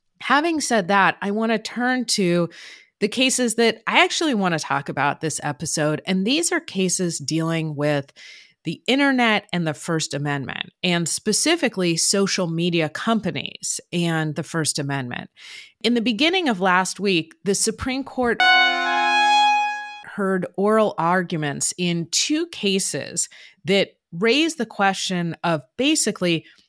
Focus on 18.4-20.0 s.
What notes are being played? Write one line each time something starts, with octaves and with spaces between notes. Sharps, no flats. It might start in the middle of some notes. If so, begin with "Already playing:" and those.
Already playing: C4 F4 F#5
G#5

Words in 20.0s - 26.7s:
heard oral arguments in two cases that raise the question of basically